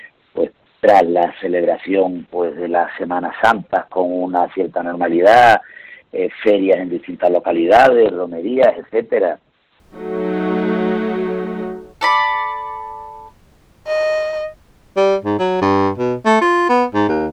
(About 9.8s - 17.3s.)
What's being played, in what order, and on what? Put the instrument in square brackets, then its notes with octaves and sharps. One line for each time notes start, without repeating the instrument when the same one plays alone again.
[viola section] F#3 A3 D#4
[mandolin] A4 D5 B5
[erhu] D#5
[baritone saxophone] G3
G#2
F#3
G2
B2
A3
F4
B3
G#2
D#2